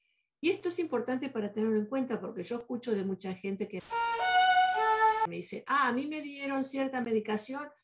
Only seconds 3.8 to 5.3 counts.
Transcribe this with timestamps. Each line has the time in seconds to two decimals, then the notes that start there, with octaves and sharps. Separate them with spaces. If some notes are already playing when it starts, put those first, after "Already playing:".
3.91 A#4
4.22 F#5
4.75 A4